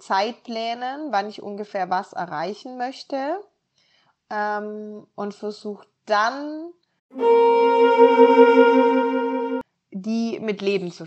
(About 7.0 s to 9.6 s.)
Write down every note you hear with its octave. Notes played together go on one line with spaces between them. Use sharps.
C4 A#4